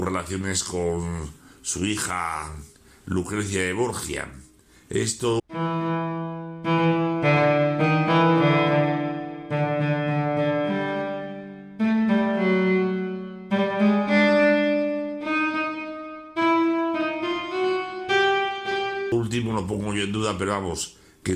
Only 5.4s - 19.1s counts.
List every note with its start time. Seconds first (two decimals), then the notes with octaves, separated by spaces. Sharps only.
5.51 E3
6.64 E3
7.22 D3
7.79 D#3
8.08 E3
8.37 D3
9.50 D3
9.80 D3
10.08 D3
10.37 D3
10.65 G3
11.79 A3
12.08 G3
12.37 F#3
13.51 G3
13.80 G#3
14.09 D4
15.23 D#4
16.36 E4
16.94 D#4
17.23 F4
17.51 F#4
18.09 G4
18.65 G4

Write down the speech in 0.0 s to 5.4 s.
relaciones con su hija Lucrecia de Borgia esto